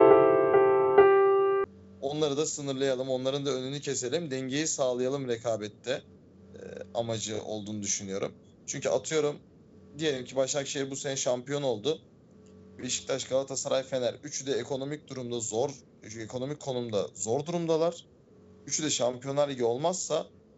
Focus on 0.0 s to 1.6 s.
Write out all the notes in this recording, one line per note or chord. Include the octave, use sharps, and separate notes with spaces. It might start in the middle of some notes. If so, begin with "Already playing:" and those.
Already playing: E4 G4 A4 C5
G4
G4
G4